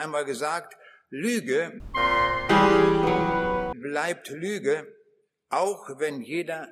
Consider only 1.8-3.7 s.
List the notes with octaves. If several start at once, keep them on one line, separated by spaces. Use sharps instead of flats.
A#2 C4 C6
E3 G3 C#4 G4 G#4
F#3 B3 B4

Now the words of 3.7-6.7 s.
bleibt Lüge, auch wenn jeder